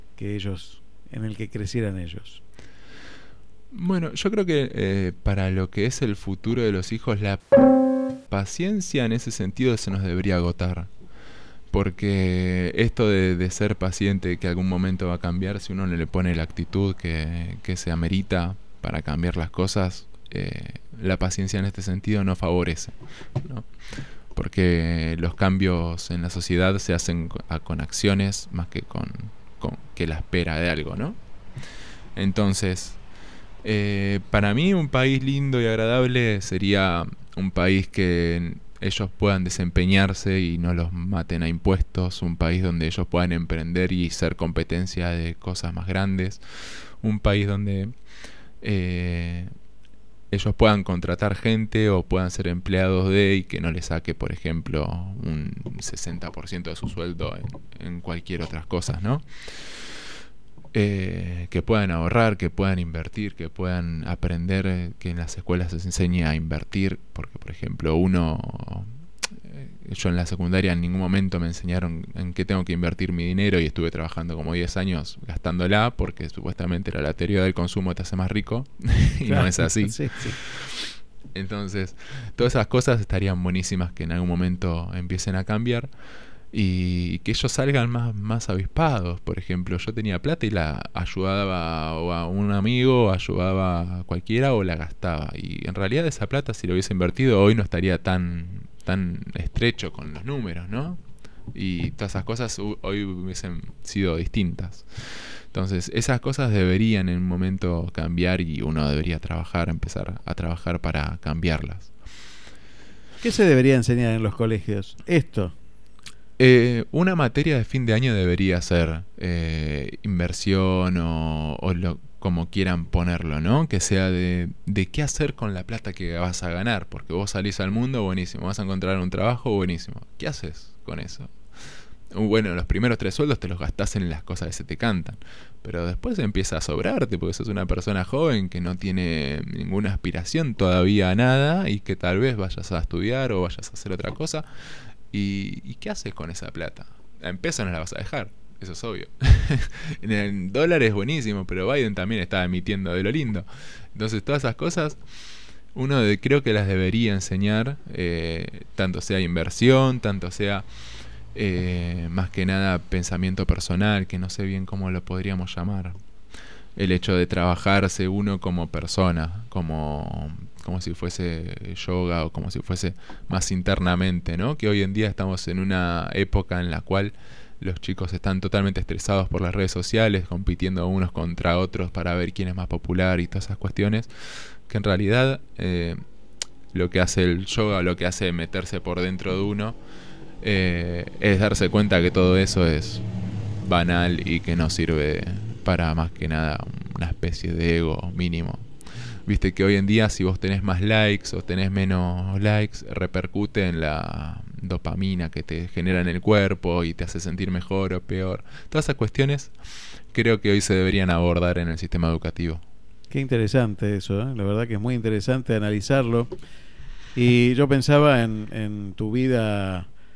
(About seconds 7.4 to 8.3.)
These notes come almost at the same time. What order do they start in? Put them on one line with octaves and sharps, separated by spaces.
C#5 C4 C5